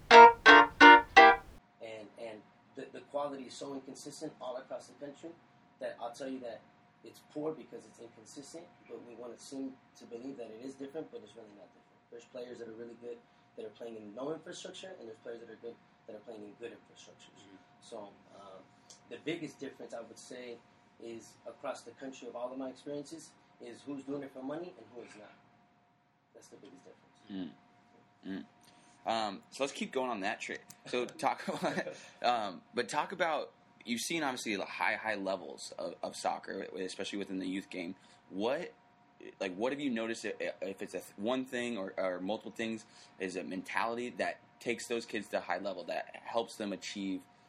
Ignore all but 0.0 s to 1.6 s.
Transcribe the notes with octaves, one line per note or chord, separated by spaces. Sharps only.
A#3 E4 A#4
A3 D4 F4 A#4
D4 F4 A#4 D5
A#3 E4 G4